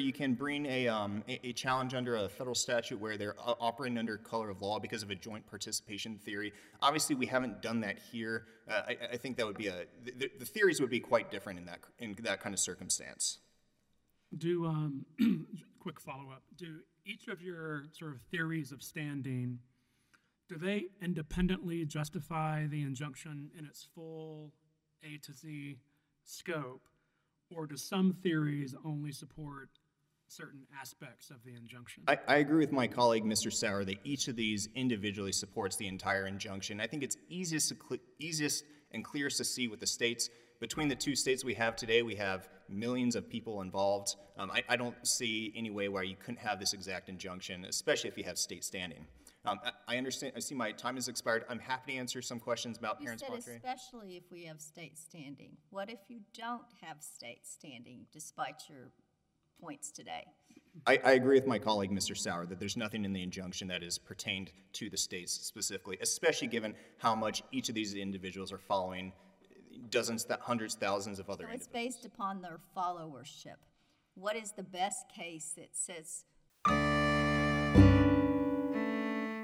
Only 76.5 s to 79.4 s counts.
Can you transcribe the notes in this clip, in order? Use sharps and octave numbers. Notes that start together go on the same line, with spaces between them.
D2 D5 D6 D#6
C2 G2 C#4 D4 B4
A3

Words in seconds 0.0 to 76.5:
you can bring a, um, a, a, challenge under a federal statute where they're operating under color of law because of a joint participation theory. Obviously, we haven't done that here. Uh, I, I, think that would be a the, the, theories would be quite different in that in that kind of circumstance. Do um, quick follow up. Do each of your sort of theories of standing do they independently justify the injunction in its full A to Z scope, or do some theories only support certain aspects of the injunction? I, I, agree with my colleague, Mr. Sauer, that each of these individually supports the entire injunction. I think it's easiest, easiest and clearest to see with the states. Between the two states we have today, we have millions of people involved. Um, I, I don't see any way where you couldn't have this exact injunction, especially if you have state standing. Um, I understand. I see my time has expired. I'm happy to answer some questions about you parents' said especially if we have state standing. What if you don't have state standing, despite your points today? I, I, agree with my colleague, Mr. Sauer, that there's nothing in the injunction that is pertained to the states specifically, especially given how much each of these individuals are following dozens, hundreds, thousands of other so it's based upon their followership. What is the best case that says